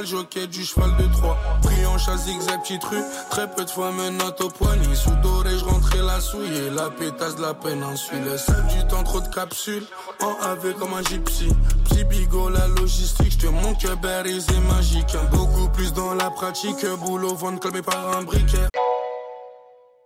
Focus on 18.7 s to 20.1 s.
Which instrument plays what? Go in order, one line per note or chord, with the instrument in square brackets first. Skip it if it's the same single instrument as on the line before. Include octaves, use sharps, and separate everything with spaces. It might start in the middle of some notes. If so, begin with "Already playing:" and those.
[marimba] B4 C#5 D#5 F#5 A5 B5